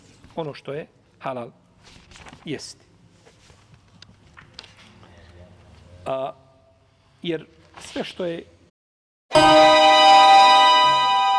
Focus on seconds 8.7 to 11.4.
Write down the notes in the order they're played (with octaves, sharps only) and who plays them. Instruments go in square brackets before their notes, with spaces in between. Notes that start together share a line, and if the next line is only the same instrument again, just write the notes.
[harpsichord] D#4 [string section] G5 B5 D#6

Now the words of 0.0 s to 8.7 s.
ono što je halal jesti. A, jer sve što je